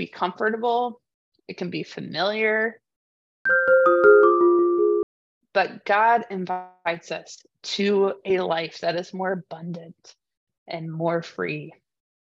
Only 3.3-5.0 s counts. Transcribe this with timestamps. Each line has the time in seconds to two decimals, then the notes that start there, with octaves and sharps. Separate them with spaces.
3.45 G6
3.49 C5 F6
3.68 C5 F6
3.86 F4 D#6
4.04 G#4 F6
4.23 F4 D6
4.41 F4
4.59 F4
4.78 G#4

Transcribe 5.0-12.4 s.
but God invites us to a life that is more abundant and more free.